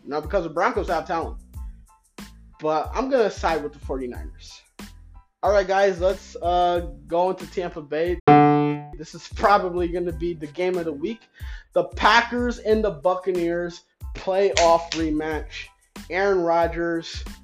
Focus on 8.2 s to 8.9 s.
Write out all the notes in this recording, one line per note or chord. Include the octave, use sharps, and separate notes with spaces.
D3